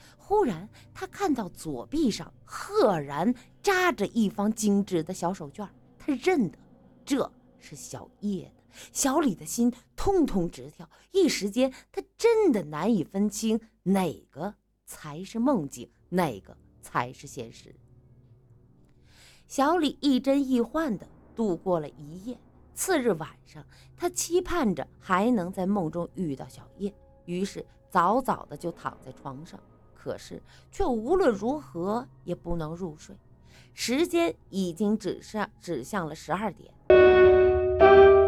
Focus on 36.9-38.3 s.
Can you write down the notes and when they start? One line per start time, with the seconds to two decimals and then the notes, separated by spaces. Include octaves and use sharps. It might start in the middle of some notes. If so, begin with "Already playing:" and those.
Already playing: F#4 D5 D#5
37.80 G4 E5